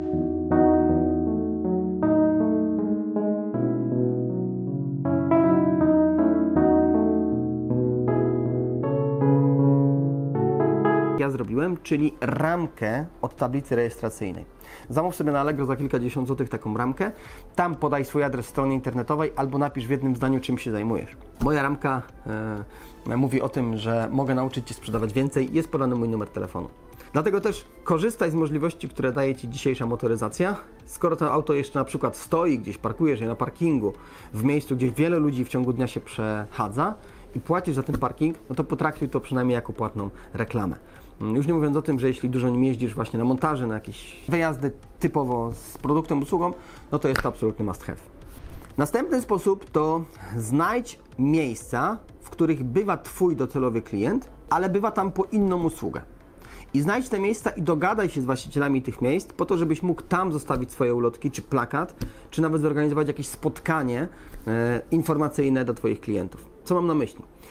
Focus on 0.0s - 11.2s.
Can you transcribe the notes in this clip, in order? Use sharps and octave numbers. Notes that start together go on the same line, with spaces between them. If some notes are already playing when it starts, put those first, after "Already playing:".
Already playing: E2 D#4 F#4
E2
E2 D#4 F#4
E2
A3
F#3
A2 D#4
A3
G#3
G#3
B2 C#4 E4
B2
F#3
C#3
F#2 C#4 E4
E4
F#3 D#4
E2 D#4
A3 C#4 E4
E2 D#4 F#4
A3
B2
B2
B2 E4 G#4
B2
C#3 A4 C#5
C#3 G#4 B4
C#3
E3
A2 F#4 A4
E4 G#4
G#3
E4 G#4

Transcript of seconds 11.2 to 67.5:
ja zrobiłem, czyli ramkę od tablicy rejestracyjnej. Zamów sobie na Allegro za kilkadziesiąt złotych taką ramkę, tam podaj swój adres strony internetowej albo napisz w jednym zdaniu, czym się zajmujesz. Moja ramka e, mówi o tym, że mogę nauczyć Cię sprzedawać więcej, jest podany mój numer telefonu. Dlatego też korzystaj z możliwości, które daje Ci dzisiejsza motoryzacja. Skoro to auto jeszcze na przykład stoi gdzieś, parkujesz je na parkingu, w miejscu, gdzie wiele ludzi w ciągu dnia się przechadza i płacisz za ten parking, no to potraktuj to przynajmniej jako płatną reklamę. Już nie mówiąc o tym, że jeśli dużo nim jeździsz właśnie na montaże, na jakieś wyjazdy typowo z produktem, usługą, no to jest to absolutny must have. Następny sposób to znajdź miejsca, w których bywa Twój docelowy klient, ale bywa tam po inną usługę. I znajdź te miejsca i dogadaj się z właścicielami tych miejsc po to, żebyś mógł tam zostawić swoje ulotki, czy plakat, czy nawet zorganizować jakieś spotkanie e, informacyjne dla Twoich klientów. Co mam na myśli?